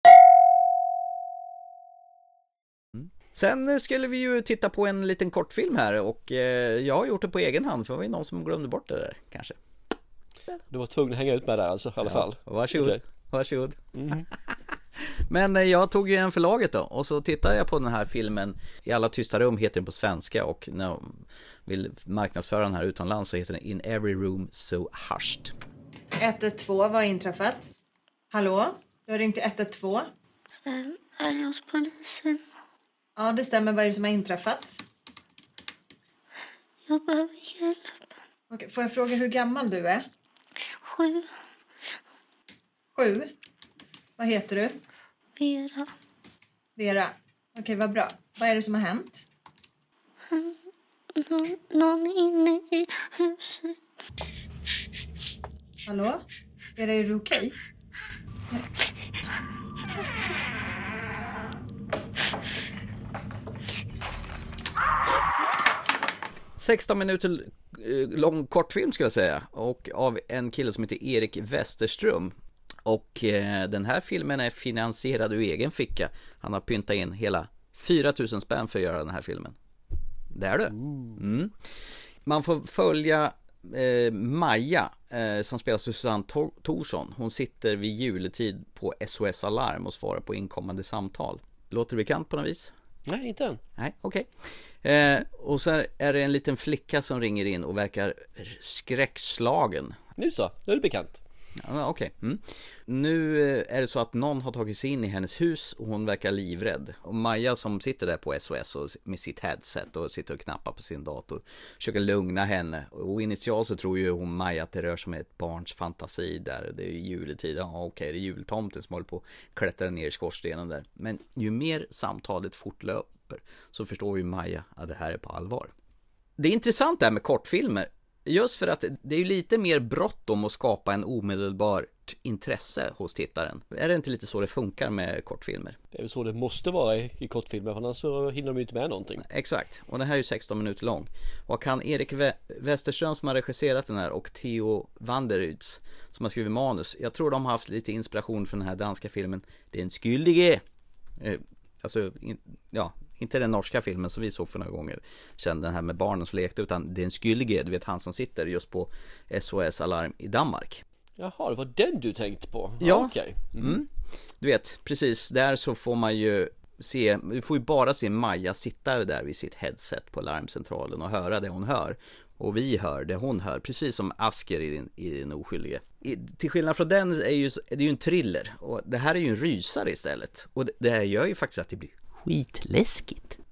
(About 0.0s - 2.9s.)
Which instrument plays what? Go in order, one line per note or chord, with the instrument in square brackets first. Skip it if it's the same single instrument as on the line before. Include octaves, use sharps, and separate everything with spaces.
[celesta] F5 F#5